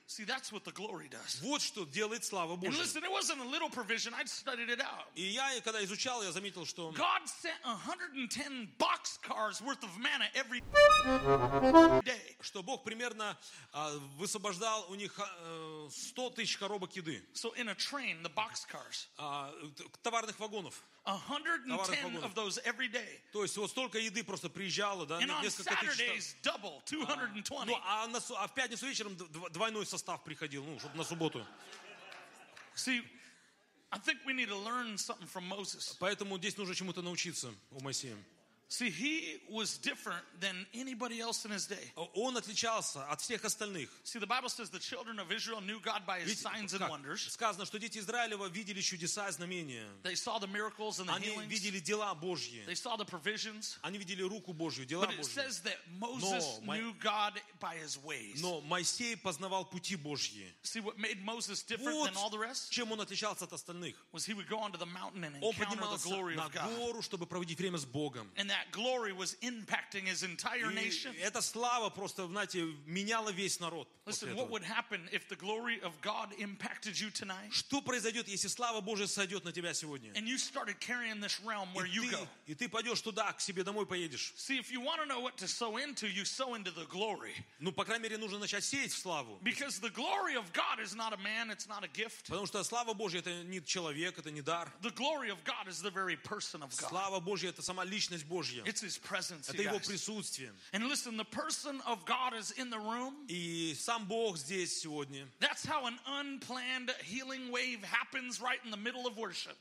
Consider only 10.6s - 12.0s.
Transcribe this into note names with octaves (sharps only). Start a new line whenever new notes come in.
D5
D#6
C4
C#3
B2
C#3
C4
E4
C3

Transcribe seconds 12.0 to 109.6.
day. что Бог примерно а, высвобождал у них а, э, 100 тысяч коробок еды, So in a train, the boxcars, а, т- товарных вагонов. 110 of those every day. То есть вот столько еды просто приезжало, да, And on несколько тысяч. Saturdays, double, 220. Ну, а, на а в пятницу вечером двойной состав приходил, ну, чтобы на субботу. See, I think we need to learn something from Moses. Поэтому здесь нужно чему-то научиться у Моисея. See, he was different than anybody else in his day. Он отличался от всех остальных. See, the Bible says the children of Israel knew God by his signs and wonders. Сказано, что дети Израилева видели чудеса и знамения. They saw the miracles and the Они healings. видели дела Божьи. They saw the provisions. Они видели руку Божью, дела But it Божьи. says that Moses knew God by his ways. Но Моисей познавал пути Божьи. See, what made Moses different than all the rest чем он отличался от остальных. was he would go onto the mountain and Он encounter the поднимался glory на of God. гору, чтобы проводить время с Богом. And that glory was impacting his entire И nation. эта слава просто, знаете, меняла весь народ. Listen, what would happen if the glory of God impacted you tonight Что произойдет, если слава Божья сойдет на тебя сегодня? and you started carrying this realm where И you go? и ты пойдешь туда, к себе домой поедешь. See, if you want to know what to sow into, you sow into the glory. Ну, по крайней мере, нужно начать сеять в славу. Because the glory of God is not a man, it's not a gift. Потому что слава Божья это не человек, это не дар. The glory of God is the very person of God. Слава Божья это сама личность Божья. It's his presence. Это you его guys. присутствие. And listen, the person of God is in the room. И сам Бог здесь сегодня. That's how an unplanned healing wave happens right in the middle of worship.